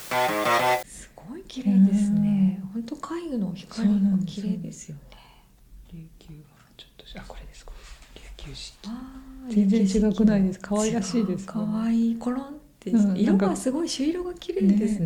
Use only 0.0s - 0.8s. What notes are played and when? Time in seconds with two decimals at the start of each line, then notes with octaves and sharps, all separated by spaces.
0.11 B2
0.28 G#2
0.45 A#2
0.59 B2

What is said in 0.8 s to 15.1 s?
すごい綺麗ですね本当貝の光が綺麗ですよね。琉球はちょっとあこれですこれ琉球漆器あー全然違くないです。可愛らしいです。ね可愛いコロンってうん色がすごい朱色が綺麗ですね。